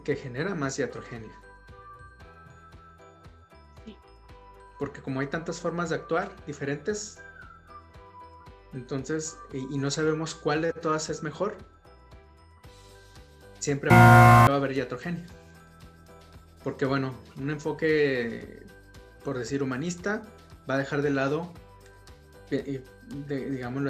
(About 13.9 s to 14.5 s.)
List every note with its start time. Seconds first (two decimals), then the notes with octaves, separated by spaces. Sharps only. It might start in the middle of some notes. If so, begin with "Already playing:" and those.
Already playing: C2 A#2 F3